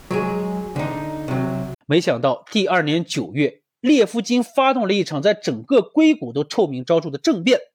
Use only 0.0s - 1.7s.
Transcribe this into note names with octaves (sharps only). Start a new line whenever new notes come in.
F#3 G#3 G#4
D3 D#4
C3 F#3